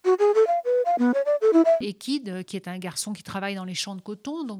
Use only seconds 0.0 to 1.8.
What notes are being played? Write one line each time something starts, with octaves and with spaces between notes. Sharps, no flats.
F#4
G#4
A4
F5
B4
F5
B3
C#5
D5
A4
E4
E5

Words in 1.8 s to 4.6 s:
Et Kid, euh, qui est un garçon qui travaille dans les champs de coton, donc